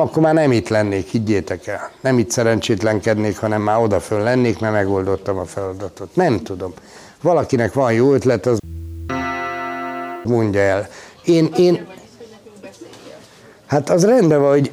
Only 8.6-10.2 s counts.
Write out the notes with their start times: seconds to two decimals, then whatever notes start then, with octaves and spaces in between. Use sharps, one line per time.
8.63 E2
9.09 C3 F4